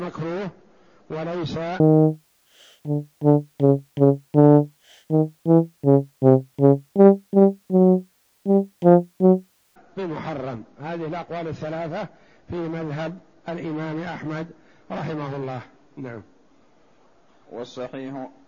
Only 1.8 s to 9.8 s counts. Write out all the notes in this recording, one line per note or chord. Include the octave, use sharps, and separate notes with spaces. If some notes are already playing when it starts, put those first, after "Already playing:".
Already playing: D#3
D3
D3
C#3
C#3
D3
D#3
E3
C#3
C3
C#3
G3
G3
F#3
G3
F3
F#3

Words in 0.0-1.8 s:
مكروه وليس